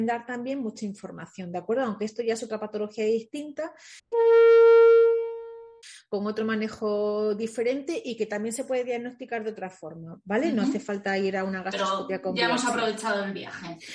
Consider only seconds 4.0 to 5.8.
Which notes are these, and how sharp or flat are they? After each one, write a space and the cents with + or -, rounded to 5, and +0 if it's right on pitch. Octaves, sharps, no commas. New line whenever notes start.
A#4 -20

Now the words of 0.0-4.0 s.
dar también mucha información, ¿de acuerdo? Aunque esto ya es otra patología distinta,